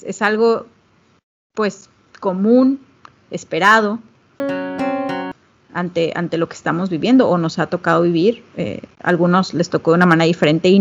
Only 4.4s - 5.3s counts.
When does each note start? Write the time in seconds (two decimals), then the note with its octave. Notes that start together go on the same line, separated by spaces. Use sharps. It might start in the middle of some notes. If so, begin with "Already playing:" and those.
Already playing: C#4
4.49 F#3
4.78 C4 C#4
5.09 F#3